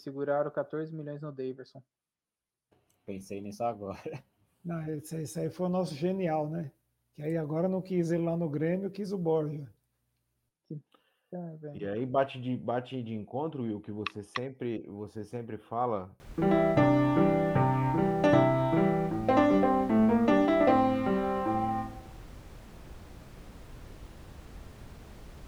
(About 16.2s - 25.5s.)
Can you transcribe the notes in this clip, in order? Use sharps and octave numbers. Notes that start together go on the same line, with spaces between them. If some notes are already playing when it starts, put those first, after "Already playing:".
E3 G3
E4
C3 D4
E3 G3
C3
E3 G3
D4
C3 E4
E3 G3
A2
C4
D4
G3
C4
A2 A3
A#3
G3 D4
E4
D4
A2 C4
G3
A2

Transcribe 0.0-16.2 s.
Seguraram 14 milhões no Daverson. Pensei nisso agora. Não, isso, aí foi o nosso genial, né? Que aí agora não quis ele lá no Grêmio, quis o Borja. Que e aí bate de, bate de encontro, Will, que você sempre, você sempre fala